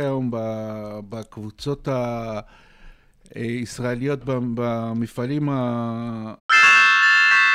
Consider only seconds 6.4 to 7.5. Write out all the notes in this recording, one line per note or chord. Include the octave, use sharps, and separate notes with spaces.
E6 F6 G6 A6 C7 E7
C#6 F#6 G#6 A6 E7 F7
G6
A6
C#6 G6 B6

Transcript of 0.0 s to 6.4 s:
היום ב- בקבוצות הישראליות ב- במפעלים ה-